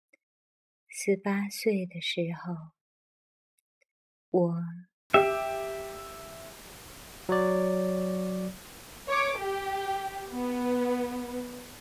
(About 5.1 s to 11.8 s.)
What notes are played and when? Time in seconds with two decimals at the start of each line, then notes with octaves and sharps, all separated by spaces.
5.14 G4 E5
7.29 F#3 C#5 D5
9.08 C#5 D6
9.38 G4
10.31 B3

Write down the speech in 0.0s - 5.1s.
十八岁的时候，我